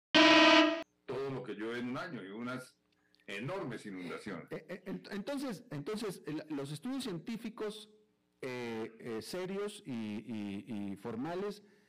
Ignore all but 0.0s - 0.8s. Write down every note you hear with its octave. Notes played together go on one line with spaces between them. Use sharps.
D#4 E4